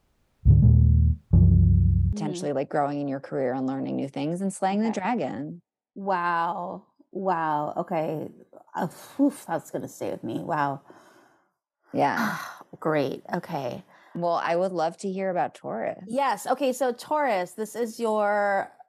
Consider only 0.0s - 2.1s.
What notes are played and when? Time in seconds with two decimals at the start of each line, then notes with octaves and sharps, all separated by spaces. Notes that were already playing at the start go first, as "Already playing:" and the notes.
0.45 C#2 G#2 D3
0.62 D#2 A#2 G#3
1.33 C2 F#2 E3 F3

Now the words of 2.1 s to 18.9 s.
potentially like growing in your career and learning new things and slaying the dragon. Wow. Wow. Okay. Uh, whew, that's gonna stay with me. Wow. Yeah. Great. Okay. Well, I would love to hear about Taurus. Yes. Okay. So Taurus, this is your